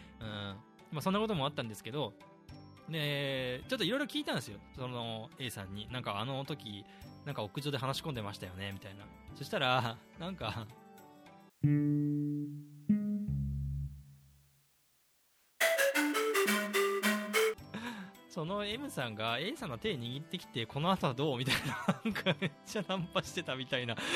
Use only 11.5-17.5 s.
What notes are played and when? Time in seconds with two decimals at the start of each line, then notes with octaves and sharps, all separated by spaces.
11.64 D3
12.89 G#3
13.28 C#2
15.61 E5
15.78 C#5
15.95 D4
16.14 A4
16.34 G4
16.47 G#3
16.73 G4
17.03 G#3
17.33 A4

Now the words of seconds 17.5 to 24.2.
その M さんが A さんの手握ってきて、この後はどう？みたいな、 なんかめっちゃナンパしてたみたいな